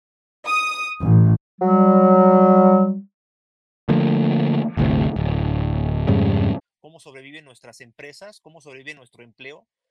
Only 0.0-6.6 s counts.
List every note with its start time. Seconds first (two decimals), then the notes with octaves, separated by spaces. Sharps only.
0.46 D#6
1.01 A1
1.61 F#3 G3
3.89 D3 F3 A3 A#3
4.77 G1 D2 A2 C3
5.16 D1
6.07 F2 G#2 C#3 G3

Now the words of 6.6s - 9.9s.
cómo sobreviven nuestras empresas, cómo sobrevive nuestro empleo,